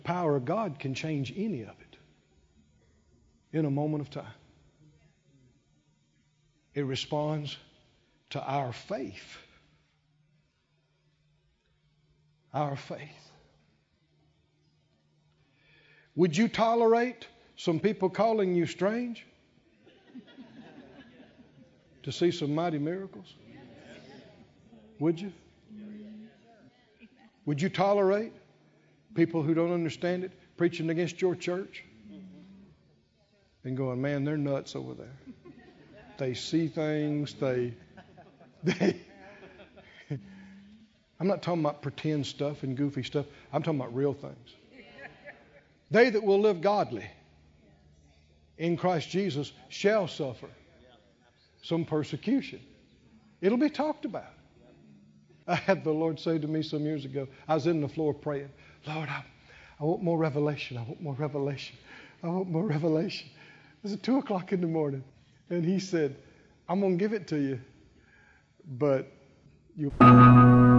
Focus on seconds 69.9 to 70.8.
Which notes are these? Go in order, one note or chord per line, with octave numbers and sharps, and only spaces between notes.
B2 D#6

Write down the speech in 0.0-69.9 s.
power of God can change any of it in a moment of time. It responds to our faith. Our faith. Would you tolerate some people calling you strange to see some mighty miracles? Would you? Would you tolerate people who don't understand it preaching against your church and going, man, they're nuts over there? They see things, they, they. I'm not talking about pretend stuff and goofy stuff. I'm talking about real things. They that will live godly in Christ Jesus shall suffer some persecution. It'll be talked about. I had the Lord say to me some years ago, I was in the floor praying, Lord, I, I want more revelation. I want more revelation. I want more revelation. It was at 2 o'clock in the morning. And he said, I'm going to give it to you, but you'll